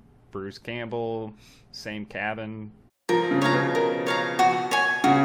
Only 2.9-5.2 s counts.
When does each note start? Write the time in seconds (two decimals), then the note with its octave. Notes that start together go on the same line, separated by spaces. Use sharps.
3.09 F3 A#4
3.31 C#3
3.42 C#3 C#5 F5 A#5
3.53 B2
3.75 A#4
4.07 C#5 F5 A#5
4.39 F#4
4.71 C#5 G#5
5.04 C#3 F#4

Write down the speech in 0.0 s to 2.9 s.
Bruce Campbell, same cabin,